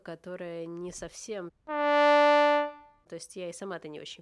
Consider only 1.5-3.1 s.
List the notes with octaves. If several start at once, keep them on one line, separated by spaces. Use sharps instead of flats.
D4